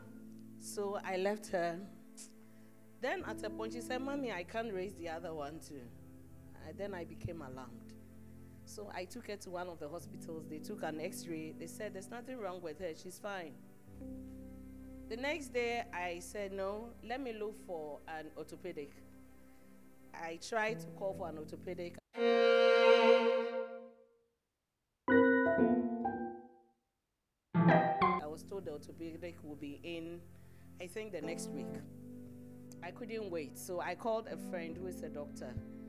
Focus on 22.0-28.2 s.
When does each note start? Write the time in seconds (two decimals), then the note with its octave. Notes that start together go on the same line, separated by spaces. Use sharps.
22.17 A#3 C5
25.08 C4 A#4 B5 F#6 A#6
25.46 E5
25.58 A#3 B3 F4 A4
26.04 G5
27.55 B1 E3 F3
27.68 B3 G4 D#5 G5
28.01 F#3 C6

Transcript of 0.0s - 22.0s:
So I left her. Then at a point she said, Mommy, I can't raise the other one too. And then I became alarmed. So I took her to one of the hospitals. They took an x ray. They said, There's nothing wrong with her. She's fine. The next day, I said, No, let me look for an orthopedic. I tried to call for an orthopedic.